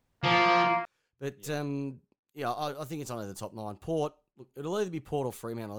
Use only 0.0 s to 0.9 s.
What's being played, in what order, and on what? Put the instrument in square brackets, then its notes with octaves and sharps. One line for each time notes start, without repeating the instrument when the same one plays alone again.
[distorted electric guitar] F3 [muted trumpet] A#3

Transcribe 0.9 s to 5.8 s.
But Yeah. um, yeah, I, I think it's only the top nine. Port, look, it'll either be Port or Fremantle.